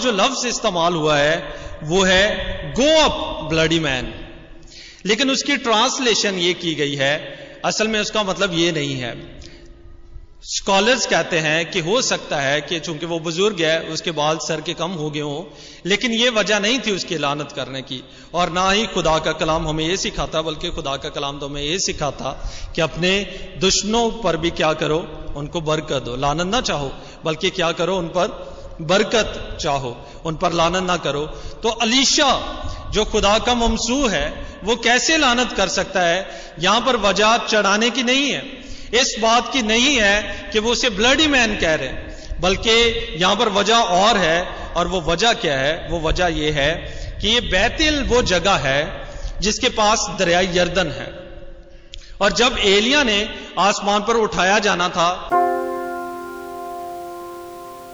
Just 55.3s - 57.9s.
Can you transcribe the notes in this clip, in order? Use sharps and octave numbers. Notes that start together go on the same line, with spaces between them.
C4 F4 G4 C5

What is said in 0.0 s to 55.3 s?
जो लफ्ज इस्तेमाल हुआ है, वो है गो अप ब्लडी मैन लेकिन उसकी ट्रांसलेशन ये की गई है। असल में उसका मतलब ये नहीं है। स्कॉलर्स कहते हैं कि हो सकता है कि चूँकि वो बुज़ुर्ग है, उसके बाल सर के कम हो गए हों, लेकिन ये वजह नहीं थी उसकी लानत करने की। और ना ही खुदा का कलाम हमें ये सिखाता, बल्कि खुदा का कलाम तो हमें ये सिखाता कि अपने दुश्मनों पर भी क्या करो, उनको बरकत दो। लानत ना चाहो, बल्कि क्या करो, उन पर बरकत चाहो। उन पर लानत ना करो। तो अलीशा, जो खुदा का ममसू है, वो कैसे लानत कर सकता है? यहाँ पर वजह चढ़ाने की नहीं है। इस बात की नहीं है कि वो उसे ब्लडी मैन कह रहे बल्कि यहाँ पर वजह और है, और वो वजह क्या है? वो वजह यह है कि ये बैतिल वो जगह है जिसके पास दरिया यर्दन है। और जब एलिया ने आसमान पर उठाया जाना था,